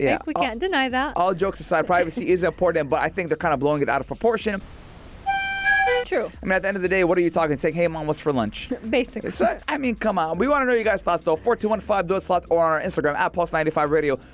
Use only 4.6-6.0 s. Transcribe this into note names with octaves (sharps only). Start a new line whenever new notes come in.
G5
G#6
B4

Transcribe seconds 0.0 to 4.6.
Yeah, We all- can't deny that. all jokes aside, privacy is important, but I think they're kind of blowing it out of proportion.